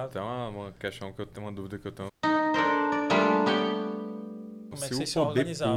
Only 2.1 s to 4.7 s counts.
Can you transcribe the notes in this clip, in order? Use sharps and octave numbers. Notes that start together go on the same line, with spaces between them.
D#4
D4 A4 A#4 C5
D5
G3 A3 A#3 D4 F4 G#4
B3 G4 C#5 G5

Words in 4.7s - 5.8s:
Como é se se o poder organizavam?